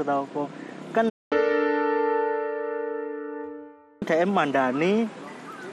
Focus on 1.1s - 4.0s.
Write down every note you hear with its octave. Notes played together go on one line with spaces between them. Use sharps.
D4 A4 A#4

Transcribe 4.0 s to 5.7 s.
DM mandani